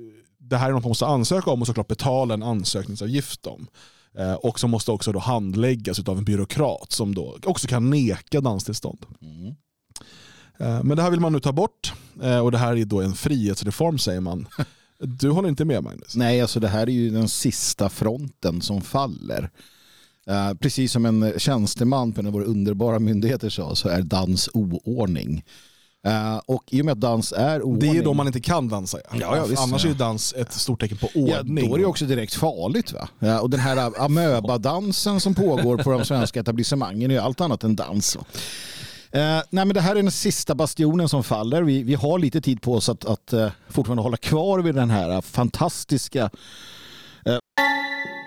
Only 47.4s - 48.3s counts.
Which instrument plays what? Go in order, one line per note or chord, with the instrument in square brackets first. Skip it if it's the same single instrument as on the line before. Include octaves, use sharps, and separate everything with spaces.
[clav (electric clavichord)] C#4 A5 [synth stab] A6 B6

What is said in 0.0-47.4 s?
Det här är något man måste ansöka om och såklart betala en ansökningsavgift om. Eh, och som måste också då handläggas av en byråkrat som då också kan neka danstillstånd. Eh, Men det här vill man nu ta bort eh, och det här är då en frihetsreform säger man. Du håller inte med Magnus? Nej, alltså det här är ju den sista fronten som faller. Eh, precis som en tjänsteman på en av våra underbara myndigheter sa så är dans oordning. Eh, och i och med att dans är oordning. Det är då man inte kan dansa. Ja. Ja, ja, visst, Annars ja. är dans ett stort tecken på Ja, ordning. då är det också direkt farligt va? Ja, och den här amöbadansen som pågår på de svenska etablissemangen är ju allt annat än dans. Nej, men det här är den sista bastionen som faller. Vi, vi har lite tid på oss att, att uh, fortfarande hålla kvar vid den här fantastiska uh,